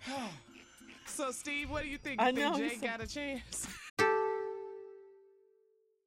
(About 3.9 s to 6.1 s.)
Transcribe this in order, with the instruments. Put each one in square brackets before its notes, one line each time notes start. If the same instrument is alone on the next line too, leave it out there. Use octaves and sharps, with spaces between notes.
[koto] G4 A4